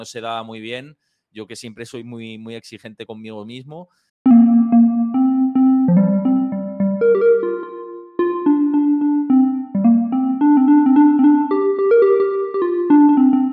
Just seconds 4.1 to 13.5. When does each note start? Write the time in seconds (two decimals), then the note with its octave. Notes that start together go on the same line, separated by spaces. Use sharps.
4.26 C4
4.31 A#3
4.72 A#3
5.14 C4
5.55 C4
5.88 F3
5.97 G3
6.25 C4
6.52 G3
6.80 G3
7.01 A#4
7.15 G4
7.21 A#4
7.43 F4
7.63 F4
8.19 F4
8.46 D4
8.74 D4
9.01 D4
9.30 C4
9.75 G3
9.84 A#3
10.12 C4
10.41 D4
10.57 C4
10.68 D4
10.86 C4
10.96 D4
11.19 C4
11.24 D4
11.51 G4
11.79 G4
11.91 A#4
12.02 G4
12.20 G4
12.54 G4
12.62 F4
12.90 D4
13.09 D4
13.17 C4
13.33 C4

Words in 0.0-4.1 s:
no se daba muy bien, yo que siempre soy muy, muy exigente conmigo mismo,